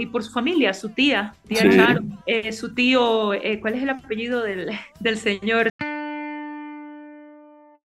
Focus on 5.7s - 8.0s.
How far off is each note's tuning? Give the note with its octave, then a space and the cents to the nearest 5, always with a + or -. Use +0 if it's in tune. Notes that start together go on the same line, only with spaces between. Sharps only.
D4 +25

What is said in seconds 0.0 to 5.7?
Y por su familia, su tía, tía Sí. Charo, eh, su tío, eh, ¿cuál es el apellido del, del señor?